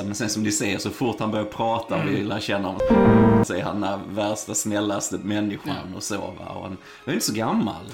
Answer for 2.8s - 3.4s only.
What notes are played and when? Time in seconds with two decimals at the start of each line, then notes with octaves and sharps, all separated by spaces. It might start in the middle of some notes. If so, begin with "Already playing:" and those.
Already playing: C5
2.90 G3 A#3
3.05 A2
3.21 G3 A#3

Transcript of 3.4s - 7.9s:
så är han den värsta, snällaste människan och så va. Och han var inte så gammal.